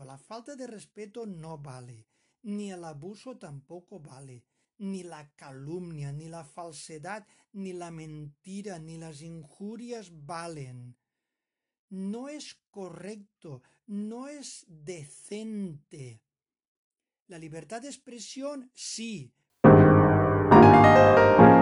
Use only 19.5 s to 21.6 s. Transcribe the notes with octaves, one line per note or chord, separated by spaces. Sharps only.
G#1 G2 D#3 G#3 C4
G#1 G2 G3 A#3 F4 A#5
G#5
F5
D#5
C5
A#4
F3 A#3 C#4 G#4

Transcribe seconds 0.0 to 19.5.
La falta de respeto no vale, ni el abuso tampoco vale, ni la calumnia, ni la falsedad, ni la mentira, ni las injurias valen. No es correcto, no es decente. La libertad de expresión sí,